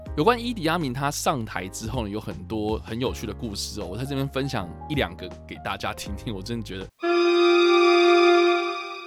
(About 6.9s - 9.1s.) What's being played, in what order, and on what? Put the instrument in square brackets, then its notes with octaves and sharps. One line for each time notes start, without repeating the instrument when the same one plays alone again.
[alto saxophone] F4 [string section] G4 D6 D#6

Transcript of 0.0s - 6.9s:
有关伊迪亚敏他上台之后呢，有很多很有趣的故事哦，我在这边分享一两个给大家听听，我真的觉得。